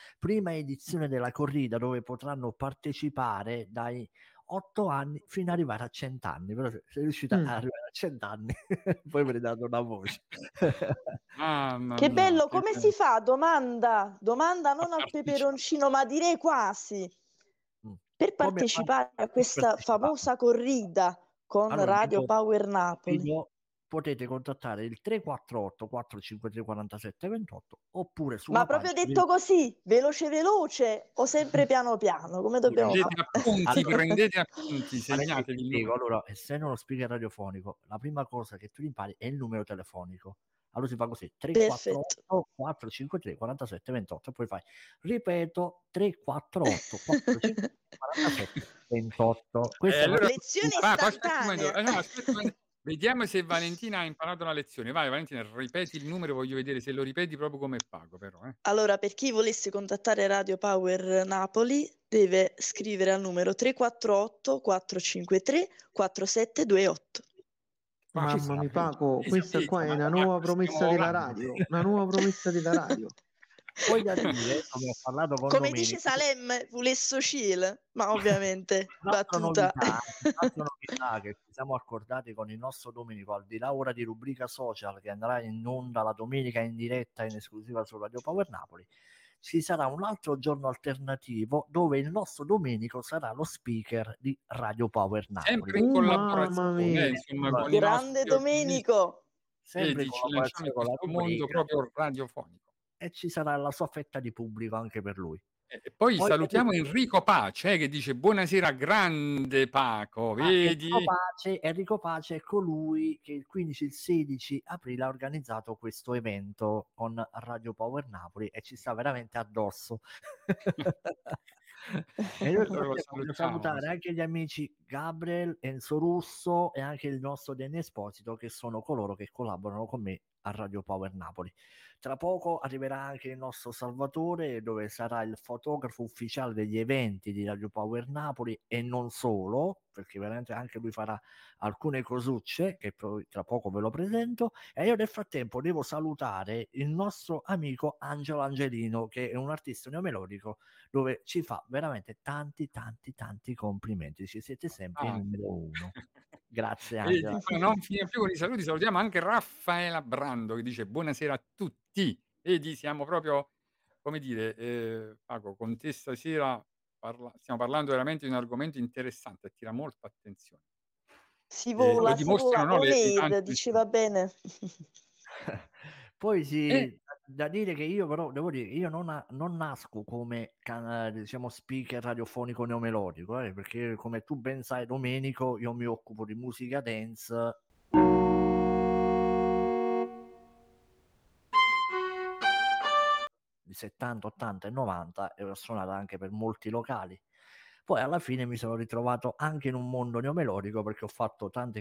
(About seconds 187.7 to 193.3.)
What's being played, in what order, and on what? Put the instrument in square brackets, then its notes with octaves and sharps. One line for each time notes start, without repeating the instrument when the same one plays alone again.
[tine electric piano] C2 F#3 [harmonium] A#3 F#4 [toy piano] D#4
[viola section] C6
F#4
G5
D5